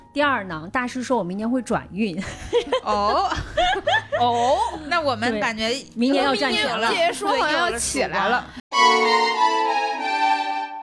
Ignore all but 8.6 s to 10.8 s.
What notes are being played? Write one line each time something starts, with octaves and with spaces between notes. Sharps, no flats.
A#3 D4 F#4 A4 B5 C#6
A#5 C6
C4 E4 A4 A5 B5
G#5 A#5
D4 G4 G5 A5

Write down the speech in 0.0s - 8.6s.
第二呢，大师说我明年会转运。哦哦，那我们感觉明年要站起了，说好像要起来了。